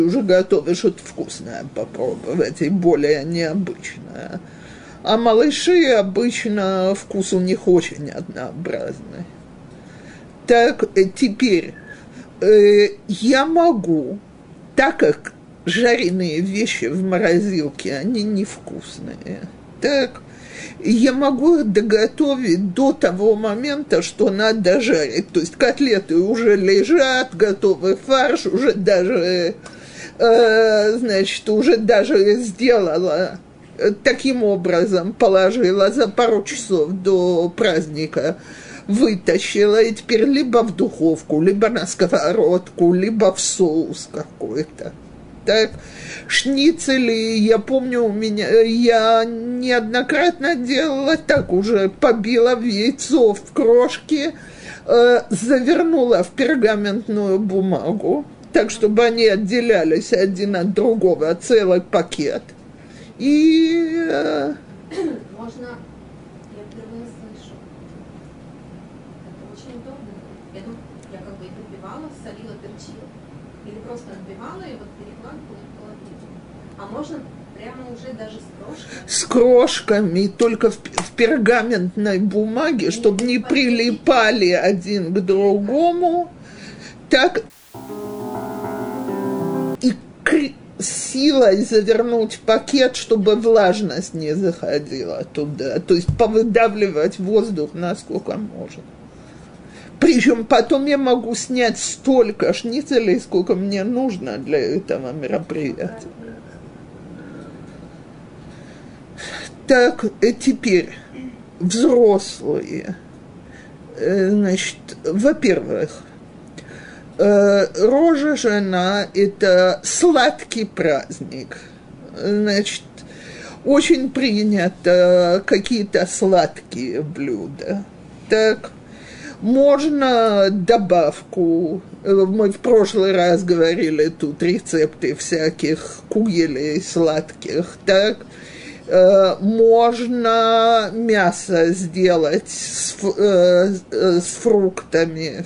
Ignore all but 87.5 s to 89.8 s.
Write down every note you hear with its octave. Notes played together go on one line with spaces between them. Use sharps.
C2
G#3
C2
B2
C2
G#3
C2
B2
C4
G3
C3
E3
C4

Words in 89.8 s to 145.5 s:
и силой завернуть пакет, чтобы влажность не заходила туда, то есть повыдавливать воздух насколько можно. Причем потом я могу снять столько шницелей, сколько мне нужно для этого мероприятия. Так, э, теперь взрослые. Э, Значит, во-первых, э, рожа жена– это сладкий праздник. Значит, очень принято какие-то сладкие блюда. Так, можно добавку. Э, Мы в прошлый раз говорили тут рецепты всяких кугелей сладких. Так, Э, можно мясо сделать с, э, с фруктами